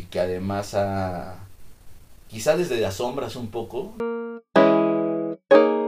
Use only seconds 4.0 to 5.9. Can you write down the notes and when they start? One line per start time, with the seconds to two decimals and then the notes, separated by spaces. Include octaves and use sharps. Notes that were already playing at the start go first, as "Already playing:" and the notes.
Already playing: A#3
4.56 E3 G#3 C#4 E4
5.51 A#3 D#4 G#4 C#5